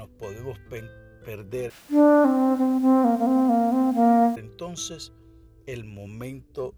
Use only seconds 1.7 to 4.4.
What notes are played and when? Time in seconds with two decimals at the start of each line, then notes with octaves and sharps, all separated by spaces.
1.90 D4
2.25 C4
2.58 C4
2.81 C4
3.04 A#3
3.19 A#3
3.27 C4
3.49 A#3
3.72 C4
3.94 A#3